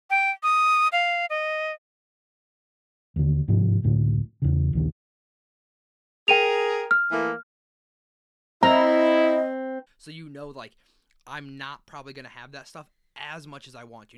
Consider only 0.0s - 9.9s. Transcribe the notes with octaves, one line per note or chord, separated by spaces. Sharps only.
G5
D#6
F5
D#5
D#2 D3
G1 G#2 C3 F3
F1 C#2 A2 D3
E2 C#3
A#1 D#2 D#3
G#4 A#4 G5 D#7 F7
F6
E3 A3 A#3
C4 E4 D#5 A#5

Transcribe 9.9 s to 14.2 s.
So you know, like, I'm not probably going to have that stuff as much as I want to.